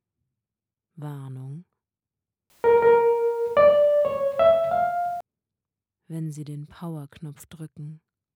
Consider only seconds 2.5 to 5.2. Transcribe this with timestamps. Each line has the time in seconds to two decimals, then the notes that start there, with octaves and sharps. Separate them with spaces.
2.64 A#4
2.82 A#4
3.57 D5
4.05 C#5
4.39 E5
4.71 F5